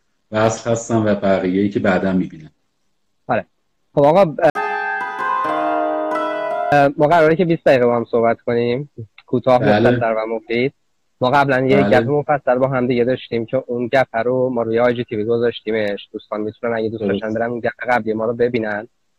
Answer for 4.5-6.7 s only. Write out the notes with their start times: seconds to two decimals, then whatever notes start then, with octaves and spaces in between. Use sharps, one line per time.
4.55 G#4 G5 A5
5.01 B4
5.19 B4 C5
5.44 D#3 F5
6.11 B4 E5
6.51 F5